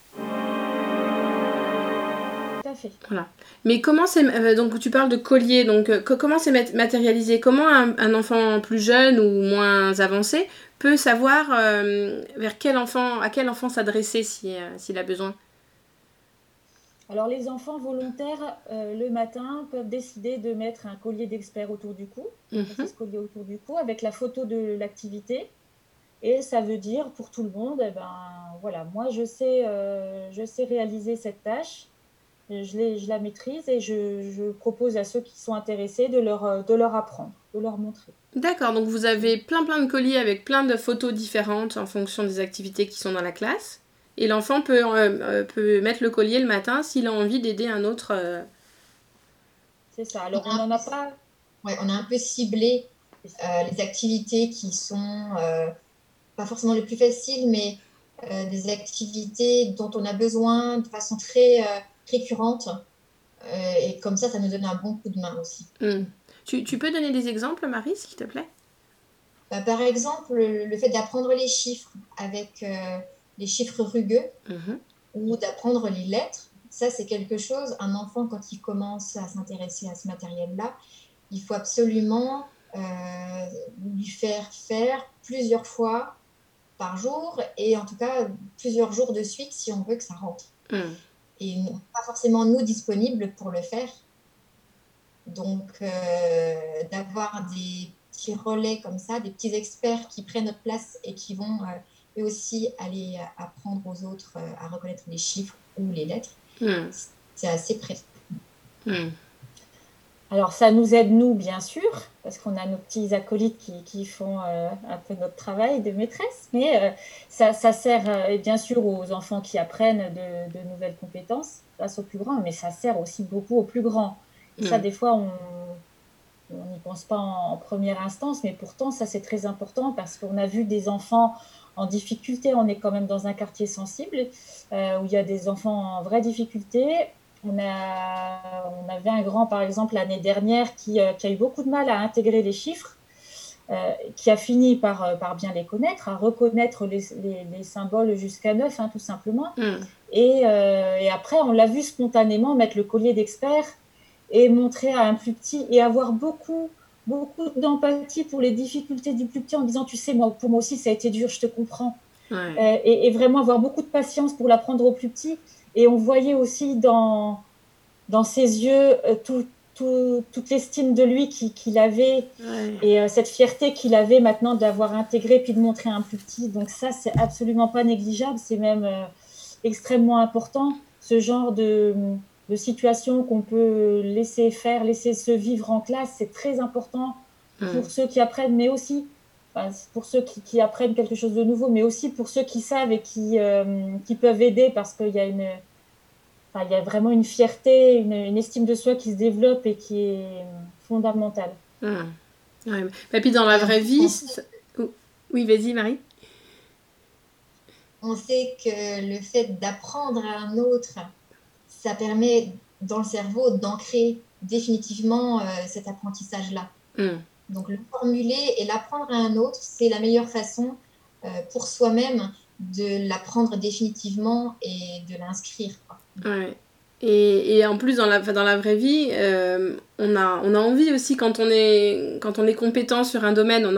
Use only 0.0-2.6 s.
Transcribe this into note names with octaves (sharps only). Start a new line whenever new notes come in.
D3 G3 A3 C#4 C5 D#5